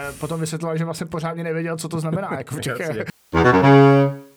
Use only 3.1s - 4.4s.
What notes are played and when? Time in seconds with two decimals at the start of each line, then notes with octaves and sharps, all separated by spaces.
3.34 E2
3.44 B2
3.53 F#2
3.62 C#3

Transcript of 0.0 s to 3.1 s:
Potom vysvětloval, že vlastně pořádně nevěděl, co to znamená, jako v těch